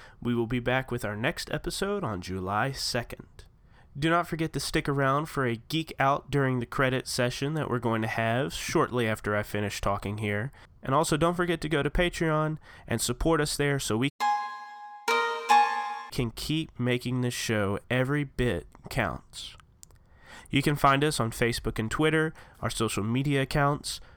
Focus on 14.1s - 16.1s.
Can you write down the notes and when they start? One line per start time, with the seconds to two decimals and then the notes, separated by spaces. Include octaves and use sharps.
14.20 G#5 C6
15.08 A#4 C5 D#5
15.49 C5 G#5 A5 C#6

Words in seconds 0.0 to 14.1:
We will be back with our next episode on July 2nd. Do not forget to stick around for a geek out during the credit session that we're going to have shortly after I finish talking here. And also, don't forget to go to Patreon and support us there so we